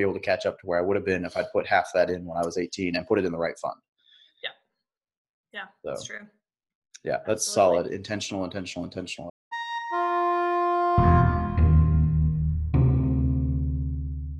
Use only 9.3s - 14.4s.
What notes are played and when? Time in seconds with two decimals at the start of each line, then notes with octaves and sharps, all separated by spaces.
9.52 A#5
9.92 F4
10.98 E1 D#2
11.57 D1 D#2
12.74 D2 C3